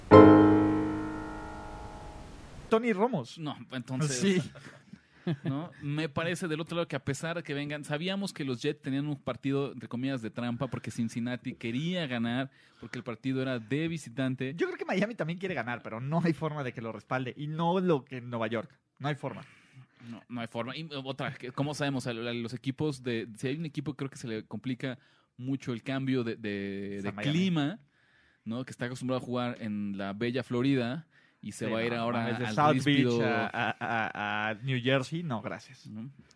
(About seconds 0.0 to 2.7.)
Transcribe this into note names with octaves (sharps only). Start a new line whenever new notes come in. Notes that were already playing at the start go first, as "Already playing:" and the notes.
G#1 A4 C5 C6